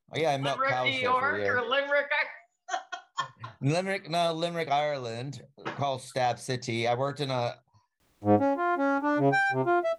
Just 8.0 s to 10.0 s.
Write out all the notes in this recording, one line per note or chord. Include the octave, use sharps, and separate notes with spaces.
G#2
C#4
F4
C#4
D4
C#3
G5
C3
F4
E5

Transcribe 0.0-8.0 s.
Oh, yeah, I met Limerick, cows New there for a York, year. or Limerick. Limerick, no, Limerick, Ireland, called Stab City. I worked in a,